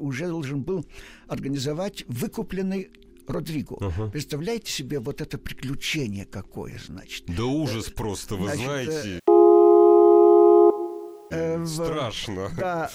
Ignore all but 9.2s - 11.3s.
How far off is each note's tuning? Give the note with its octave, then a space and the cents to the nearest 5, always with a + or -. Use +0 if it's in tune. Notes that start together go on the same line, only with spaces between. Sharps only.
F4 -10 G#4 +0